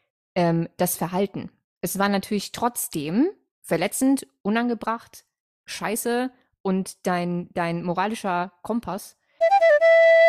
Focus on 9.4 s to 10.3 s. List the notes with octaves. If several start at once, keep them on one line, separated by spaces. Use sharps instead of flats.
E5
G5
E5
D5
E5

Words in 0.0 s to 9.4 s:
ähm, das Verhalten. Es war natürlich trotzdem verletzend, unangebracht, scheiße und dein, dein moralischer Kompass